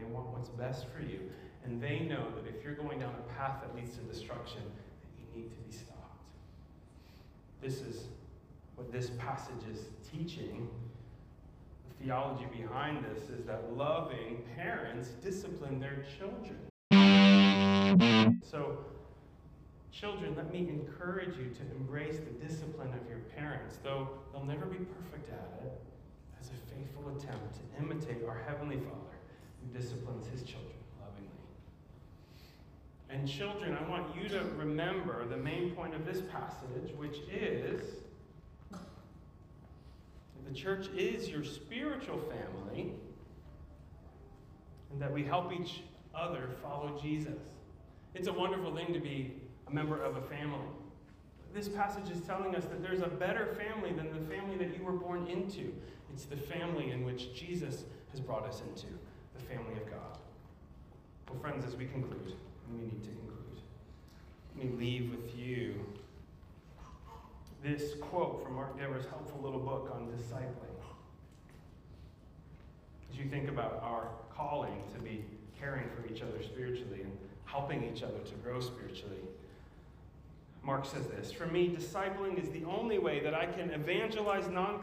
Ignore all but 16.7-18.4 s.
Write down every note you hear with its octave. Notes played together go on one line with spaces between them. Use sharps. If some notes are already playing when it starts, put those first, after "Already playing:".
G2
A#2
A2